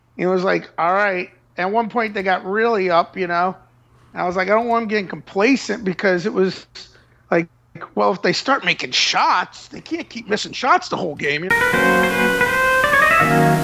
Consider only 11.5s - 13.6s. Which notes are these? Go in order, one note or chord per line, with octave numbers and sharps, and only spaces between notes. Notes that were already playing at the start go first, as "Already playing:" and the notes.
A#4
B4
F#3 A#3 C#4 C5
C5
B4
B4
C5
D5
C#5
D#5
E5
D#3 F#3 A#3 C#4 F5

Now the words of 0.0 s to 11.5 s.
it was like, all right. At one point they got really up, you know. And I was like, I don't want them getting complacent because it was like, well, if they start making shots, they can't keep missing shots the whole game, you